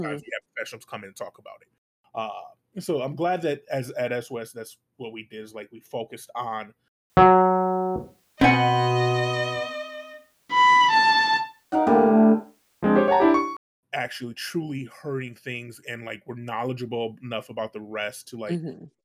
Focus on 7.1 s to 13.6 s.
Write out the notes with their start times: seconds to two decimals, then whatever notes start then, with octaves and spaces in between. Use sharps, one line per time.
7.17 F#3
8.41 B2 B3 C4 D#5 F#5 G#5
10.53 B5
10.91 A5
11.72 D#4 A#4 F5 F#5
11.87 A2 D3 G3 A#3
12.11 A3
12.82 F3 G#3 C4 D4
12.96 G4 C5 C#5
13.08 C#5 F#5 G5 A5 A#5
13.20 D4 E4 G4
13.34 C#6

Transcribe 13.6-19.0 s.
actually truly hurting things and like we're knowledgeable enough about the rest to like mhm.